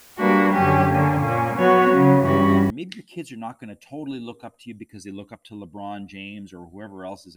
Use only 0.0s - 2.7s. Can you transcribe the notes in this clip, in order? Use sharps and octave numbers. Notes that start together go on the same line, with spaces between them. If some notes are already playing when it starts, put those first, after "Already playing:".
G3 A#3 D4 F#4 B4
F#2 D3 F#3 C#4 G4
D3 A#3 C#4
A#2 A#3 C#4
F#3 B3 F#4 C#5
C#3 F#3 C#4
G2 E3 G3 C#4 F#4